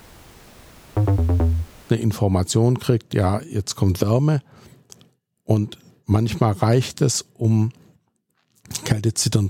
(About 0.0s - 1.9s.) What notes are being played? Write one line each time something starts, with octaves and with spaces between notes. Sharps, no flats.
G#2
G2
E2
F2
E2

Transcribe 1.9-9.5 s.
eine Information kriegt, ja, jetzt kommt Wärme und manchmal reicht es, um Kältezittern